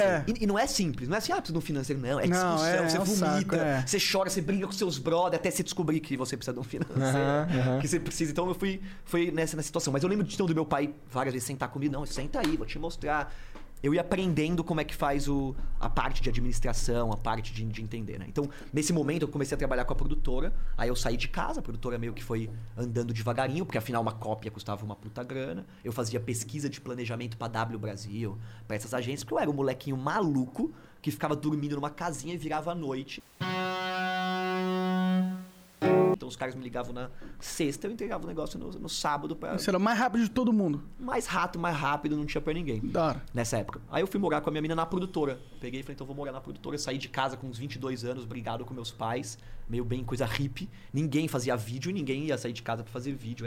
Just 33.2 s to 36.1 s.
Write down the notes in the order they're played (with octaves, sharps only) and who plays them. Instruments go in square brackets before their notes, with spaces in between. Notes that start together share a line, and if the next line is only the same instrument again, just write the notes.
[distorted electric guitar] F#3 F#4
[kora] D#3 F#3 A3